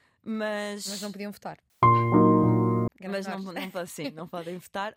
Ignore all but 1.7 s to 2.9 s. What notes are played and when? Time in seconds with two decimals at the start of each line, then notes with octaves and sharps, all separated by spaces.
1.82 A#2 C6
2.12 F#3 A#3 D#4
2.42 A#2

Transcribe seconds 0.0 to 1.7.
mas, mas não podiam votar.